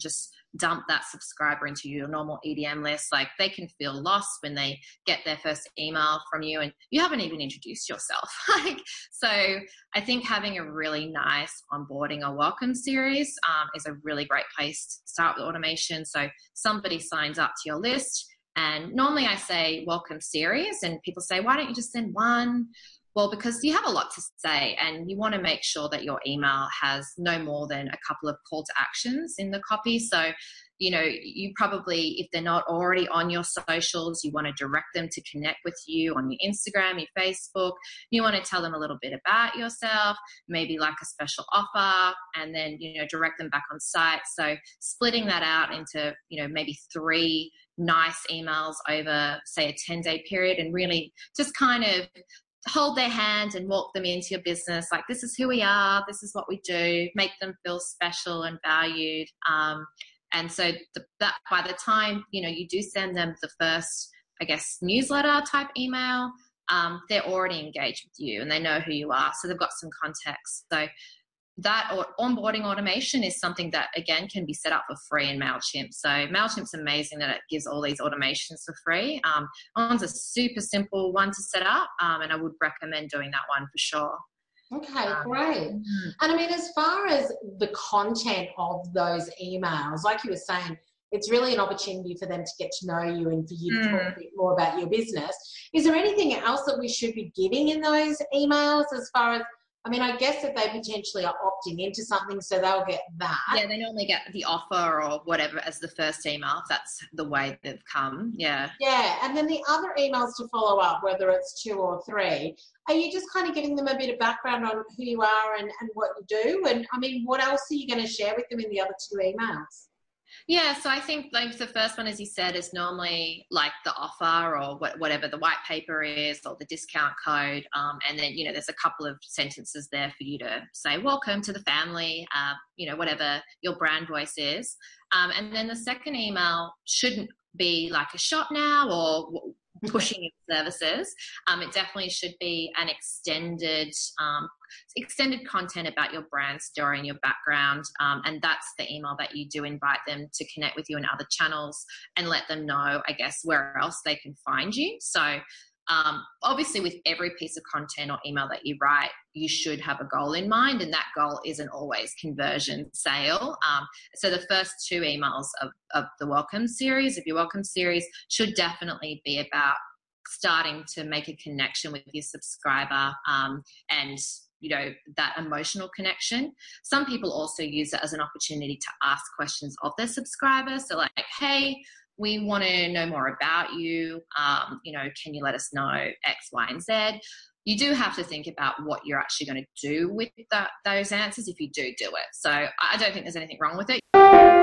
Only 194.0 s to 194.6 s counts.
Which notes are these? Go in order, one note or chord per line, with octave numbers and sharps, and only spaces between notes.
G4
F4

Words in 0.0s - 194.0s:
just dump that subscriber into your normal EDM list. Like they can feel lost when they get their first email from you and you haven't even introduced yourself. like, so I think having a really nice onboarding or welcome series um, is a really great place to start with automation. So somebody signs up to your list and normally I say welcome series, and people say, why don't you just send one? Well, because you have a lot to say, and you want to make sure that your email has no more than a couple of call to actions in the copy. So you know, you probably, if they're not already on your socials, you want to direct them to connect with you on your Instagram, your Facebook. You want to tell them a little bit about yourself, maybe like a special offer, and then, you know, direct them back on site. So splitting that out into, you know, maybe three nice emails over, say, a 10 day period and really just kind of hold their hand and walk them into your business like this is who we are this is what we do make them feel special and valued um, and so the, that by the time you know you do send them the first, I guess, newsletter type email, um, they're already engaged with you and they know who you are, so they've got some context. So that or onboarding automation is something that again can be set up for free in Mailchimp. So Mailchimp's amazing that it gives all these automations for free. Um, one's a super simple one to set up, um, and I would recommend doing that one for sure. Okay, um, great. Mm-hmm. And I mean, as far as the content of those emails, like you were saying, it's really an opportunity for them to get to know you and for you to mm. talk a bit more about your business. Is there anything else that we should be giving in those emails as far as I mean, I guess that they potentially are opting into something, so they'll get that. Yeah, they normally get the offer or whatever as the first email. If that's the way they've come. Yeah. Yeah, and then the other emails to follow up, whether it's two or three, are you just kind of giving them a bit of background on who you are and, and what you do? And I mean, what else are you going to share with them in the other two emails? Yeah, so I think like the first one, as you said, is normally like the offer or whatever the white paper is or the discount code, um, and then you know there's a couple of sentences there for you to say welcome to the family, uh, you know whatever your brand voice is, um, and then the second email shouldn't be like a shop now or pushing your services. Um, it definitely should be an extended um, extended content about your brand story and your background. Um, and that's the email that you do invite them to connect with you in other channels and let them know, I guess, where else they can find you. So um, obviously, with every piece of content or email that you write, you should have a goal in mind, and that goal isn't always conversion sale. Um, so, the first two emails of, of the welcome series, of your welcome series, should definitely be about starting to make a connection with your subscriber um, and you know that emotional connection some people also use it as an opportunity to ask questions of their subscribers so like hey we want to know more about you. Um, you know, can you let us know X, Y, and Z? You do have to think about what you're actually going to do with that, those answers if you do do it. So I don't think there's anything wrong with it.